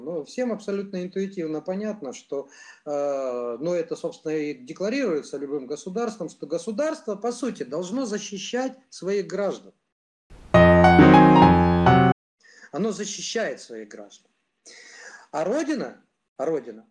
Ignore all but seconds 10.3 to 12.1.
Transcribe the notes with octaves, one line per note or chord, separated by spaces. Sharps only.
F2 D#5
F#5
D#3 F#3 C4 D#4
G#5
A#5
F2 G#5
C3 F#3 F#5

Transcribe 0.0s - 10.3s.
Но всем абсолютно интуитивно понятно, что, ну это, собственно, и декларируется любым государством, что государство, по сути, должно защищать своих граждан.